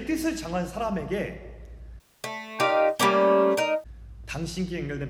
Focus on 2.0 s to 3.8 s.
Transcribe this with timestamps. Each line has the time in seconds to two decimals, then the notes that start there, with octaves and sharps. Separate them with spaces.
2.24 A3
2.60 A#2 D#4 G4 F5
2.99 G3 A3 A#3 C#4
3.57 D#4 A#4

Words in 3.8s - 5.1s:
당신께 연결된